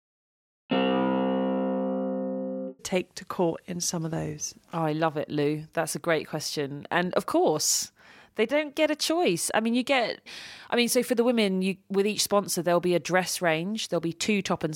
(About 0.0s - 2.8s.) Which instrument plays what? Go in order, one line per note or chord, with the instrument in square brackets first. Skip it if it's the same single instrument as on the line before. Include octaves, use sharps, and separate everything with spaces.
[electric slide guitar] G3 C4